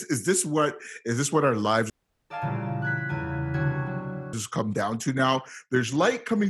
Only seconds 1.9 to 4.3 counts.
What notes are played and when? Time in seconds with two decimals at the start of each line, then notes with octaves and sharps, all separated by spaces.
2.30 A4 D5 D#5 F5 G#5 A5
2.42 A#2 C#3 E3 G3 A3 A#3
2.82 F#6 G#6 B6
3.09 E2 C#3 G#5 G#6
3.54 C2 D3 F#4 C#5 C#6 G#6
3.85 B2 F#3